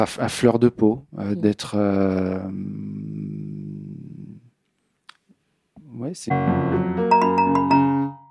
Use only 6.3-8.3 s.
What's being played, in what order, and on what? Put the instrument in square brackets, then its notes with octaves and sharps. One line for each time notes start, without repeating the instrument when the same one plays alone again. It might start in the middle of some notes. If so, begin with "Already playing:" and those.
Already playing: [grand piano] F#1 [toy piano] F#5
[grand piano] F2
F#3
A#3
[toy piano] A#5
[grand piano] F#2 [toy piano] B5
[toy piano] A#5
[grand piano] C#3
[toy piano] B5
[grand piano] C#3 [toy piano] A#5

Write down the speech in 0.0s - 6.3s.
à, fleur de peau, mm. d'être ouais, c'est